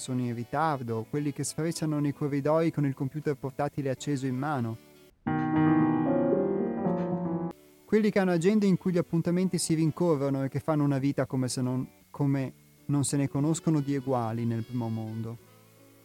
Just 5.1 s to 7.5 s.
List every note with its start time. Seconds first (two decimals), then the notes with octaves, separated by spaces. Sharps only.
5.26 B2 D#3
5.53 D#3 D#4
5.66 E3
5.79 B2
6.06 F3 C#4
6.32 G3
6.59 A#3
6.77 G3
6.85 F3 F#3
7.12 F3
7.25 E3